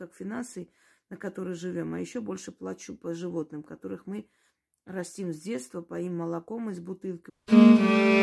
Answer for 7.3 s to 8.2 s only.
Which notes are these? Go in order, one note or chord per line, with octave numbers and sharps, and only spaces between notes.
G#3 A#3
G3 A3